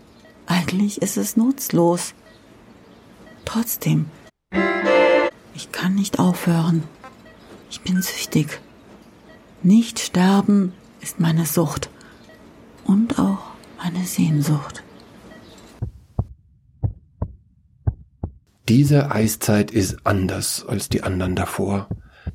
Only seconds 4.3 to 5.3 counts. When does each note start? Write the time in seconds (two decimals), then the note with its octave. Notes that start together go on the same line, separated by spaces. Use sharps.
4.50 G3 E4 F4
4.84 D4 E4 F4 A#4 C5 D5